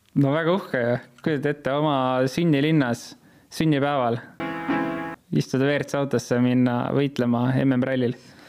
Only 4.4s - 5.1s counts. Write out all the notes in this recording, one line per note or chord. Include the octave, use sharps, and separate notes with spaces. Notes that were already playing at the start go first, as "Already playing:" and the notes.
Already playing: C#3 E3 G#3 C4 E4
C#3 E3 G#3 C4 E4